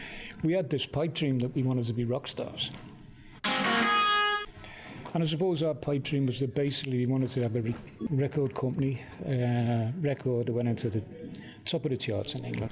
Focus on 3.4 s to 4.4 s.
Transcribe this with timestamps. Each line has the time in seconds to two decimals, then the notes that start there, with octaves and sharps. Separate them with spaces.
3.45 G#3 C4
3.65 A#3 F#4
3.83 G#4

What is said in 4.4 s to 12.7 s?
And I suppose our pipe dream was that basically we wanted to have a re- record company, uh, record that went into the top of the charts in England.